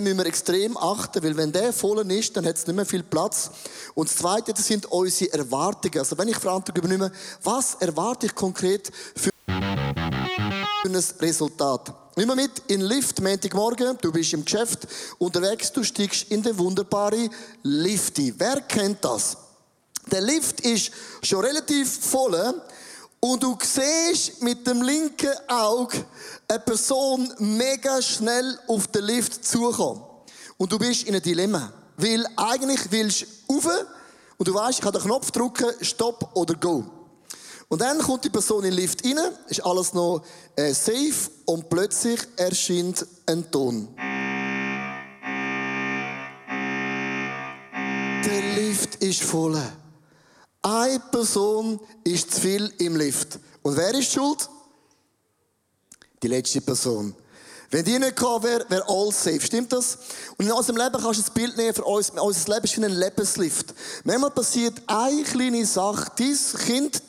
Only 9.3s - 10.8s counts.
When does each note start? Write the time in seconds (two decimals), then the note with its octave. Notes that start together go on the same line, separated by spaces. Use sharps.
9.49 F#2
9.61 G2
9.76 C#2
9.97 E2
10.12 C2
10.25 F#4
10.38 G#2
10.51 G3
10.63 G#4